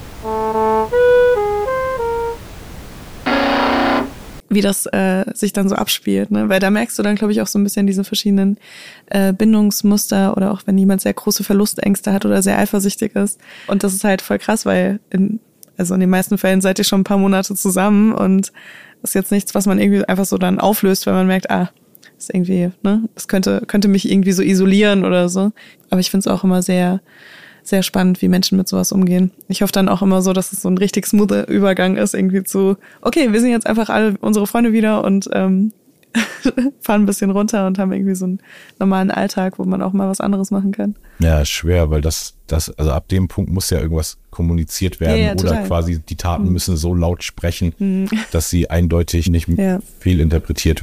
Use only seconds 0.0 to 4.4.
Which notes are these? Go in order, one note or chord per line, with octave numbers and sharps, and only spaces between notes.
A3
A3
B4
G#4
C5
A#4
B2 C#4